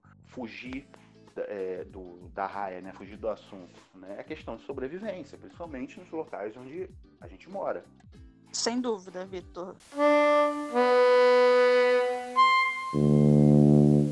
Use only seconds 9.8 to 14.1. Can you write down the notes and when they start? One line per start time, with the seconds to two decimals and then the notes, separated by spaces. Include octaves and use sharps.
9.95 D4
10.72 B3
12.38 C6
12.94 D2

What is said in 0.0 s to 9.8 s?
fugir é, do, da raia, né? fugir do assunto. Né? É questão de sobrevivência, principalmente nos locais onde a gente mora. Sem dúvida, Vitor.